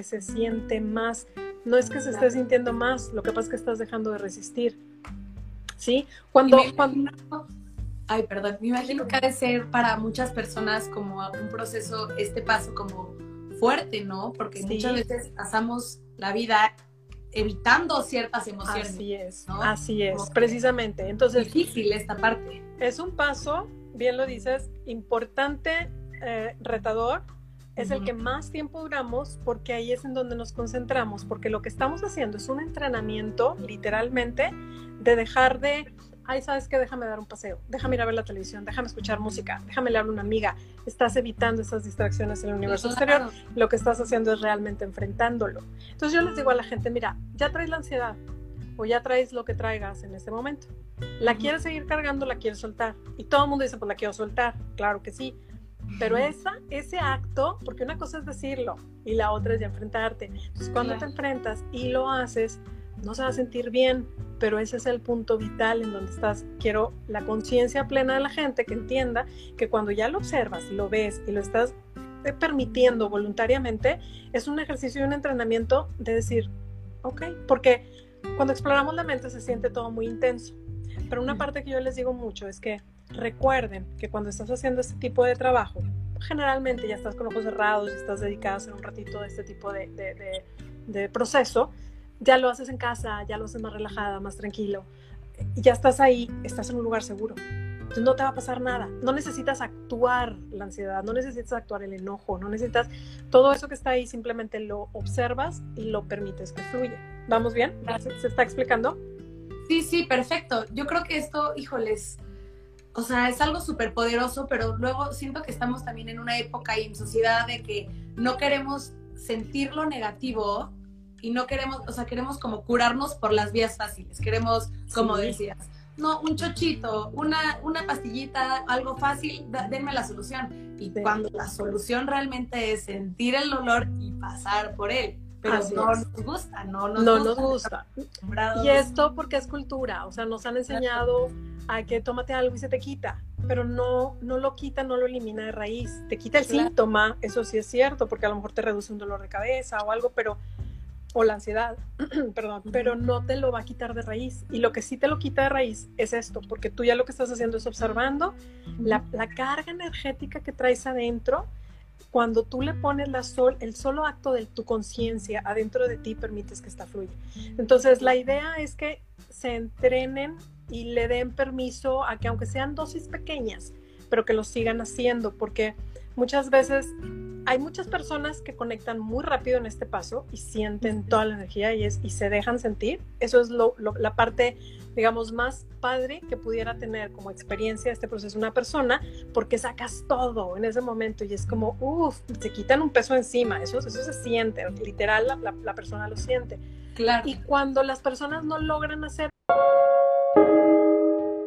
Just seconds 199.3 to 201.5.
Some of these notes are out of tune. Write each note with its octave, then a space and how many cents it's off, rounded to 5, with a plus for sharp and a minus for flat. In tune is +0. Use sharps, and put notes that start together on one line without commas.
C#5 -5 F5 +0
D#4 +45 G#4 +0 D5 +45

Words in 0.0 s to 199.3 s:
se siente más. No es que se esté sintiendo más, lo que pasa es que estás dejando de resistir. ¿Sí? Cuando, cuando... Ay, perdón, me imagino que ha de ser para muchas personas como un proceso, este paso como fuerte, ¿no? Porque muchas veces pasamos la vida evitando ciertas emociones. Así es, así es, precisamente. Entonces, difícil esta parte. Es un paso, bien lo dices, importante, eh, retador, es el que más tiempo duramos porque ahí es en donde nos concentramos, porque lo que estamos haciendo es un entrenamiento, literalmente, de dejar de ay, ¿sabes qué? Déjame dar un paseo, déjame ir a ver la televisión, déjame escuchar música, déjame leer a una amiga. Estás evitando esas distracciones en el universo exterior. Lo que estás haciendo es realmente enfrentándolo. Entonces yo les digo a la gente, mira, ya traes la ansiedad o ya traes lo que traigas en este momento. ¿La quieres seguir cargando? ¿La quieres soltar? Y todo el mundo dice, pues la quiero soltar. Claro que sí. Pero esa, ese acto, porque una cosa es decirlo y la otra es ya enfrentarte. Entonces, cuando te enfrentas y lo haces, no se va a sentir bien, pero ese es el punto vital en donde estás. Quiero la conciencia plena de la gente que entienda que cuando ya lo observas, lo ves y lo estás eh, permitiendo voluntariamente, es un ejercicio y un entrenamiento de decir, ok, porque cuando exploramos la mente se siente todo muy intenso. Pero una parte que yo les digo mucho es que recuerden que cuando estás haciendo este tipo de trabajo, generalmente ya estás con ojos cerrados y estás dedicado a hacer un ratito de este tipo de, de, de proceso, ya lo haces en casa, ya lo haces más relajada, más tranquilo, ya estás ahí, estás en un lugar seguro. Entonces no te va a pasar nada. No necesitas actuar la ansiedad, no necesitas actuar el enojo, no necesitas todo eso que está ahí, simplemente lo observas y lo permites que fluya. ¿Vamos bien? ¿Se, está explicando? Sí, sí, perfecto. Yo creo que esto, híjoles, o sea, es algo súper poderoso, pero luego siento que estamos también en una época y en sociedad de que no queremos sentir lo negativo y no queremos, o sea, queremos como curarnos por las vías fáciles, queremos, como decías, no, un chochito, una, una pastillita, algo fácil, denme la solución. Y cuando la solución realmente es sentir el dolor y pasar por él. Pero no nos gusta, no nos no Nos gusta. Y esto porque es cultura, o sea, nos han enseñado a que tómate algo y se te quita, pero no, no lo quita, no lo elimina de raíz. Te quita el síntoma, eso sí es cierto, porque a lo mejor te reduce un dolor de cabeza o algo, pero o la ansiedad, perdón, pero no te lo va a quitar de raíz. Y lo que sí te lo quita de raíz es esto, porque tú ya lo que estás haciendo es observando la, carga energética que traes adentro. Cuando tú le pones la sol, el solo acto de tu conciencia adentro de ti permites que esta fluya. Entonces, la idea es que se entrenen y le den permiso a que aunque sean dosis pequeñas, pero que lo sigan haciendo, porque muchas veces hay muchas personas que conectan muy rápido en este paso y sienten toda la energía y, es, y se dejan sentir. Eso es la parte, digamos, más padre que pudiera tener como experiencia este proceso una persona, porque sacas todo en ese momento y es como, uff, se quitan un peso encima. Eso, eso se siente, literal, la, la persona lo siente. Claro. Y cuando las personas no logran hacer